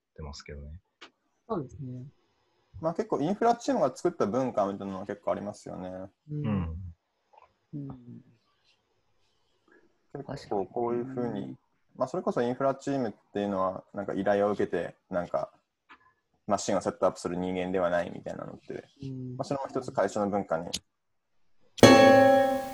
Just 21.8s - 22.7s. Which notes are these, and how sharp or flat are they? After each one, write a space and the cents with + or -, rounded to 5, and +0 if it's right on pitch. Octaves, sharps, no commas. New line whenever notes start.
C4 +20 C#5 +0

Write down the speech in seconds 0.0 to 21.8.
てますけどね。そうですね。まあ結構インフラチームが作った文化みたいなのは結構ありますよね。う。うんん。うん結確かに構こういうふうに、まあそれこそインフラチームっていうのはなんか依頼を受けてなんかマシンをセットアップする人間ではないみたいなのって、うんまあそれも一つ会社の文化に、